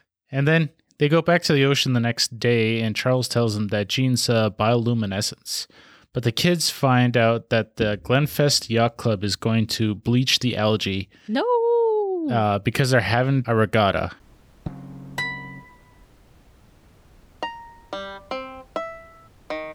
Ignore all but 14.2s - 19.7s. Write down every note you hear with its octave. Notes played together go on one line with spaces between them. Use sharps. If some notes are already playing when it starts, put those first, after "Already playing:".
C#3 F#3 C4
B5
A#5
G3
C4
E5
D#3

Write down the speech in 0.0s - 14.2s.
And then they go back to the ocean the next day, and Charles tells them that Gene's uh, bioluminescence. But the kids find out that the Glenfest Yacht Club is going to bleach the algae No. uh, because they're having a regatta.